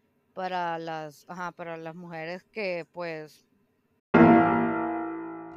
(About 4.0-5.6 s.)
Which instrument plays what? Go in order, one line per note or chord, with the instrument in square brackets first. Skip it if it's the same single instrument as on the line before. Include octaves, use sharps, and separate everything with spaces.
[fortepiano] A1 A#3 F5